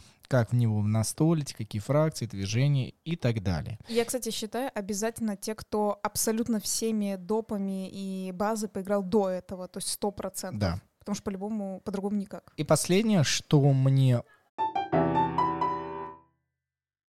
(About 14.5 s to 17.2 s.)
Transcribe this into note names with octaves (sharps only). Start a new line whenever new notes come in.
A5
G5
E2 C3 E3 E5
A5
B5
B5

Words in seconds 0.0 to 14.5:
как в него настолить, какие фракции, движения и так далее. Я, кстати, считаю, обязательно те, кто абсолютно всеми допами и базы поиграл до этого, то есть сто процентов. Да. Потому что по-любому, по-другому никак. И последнее, что мне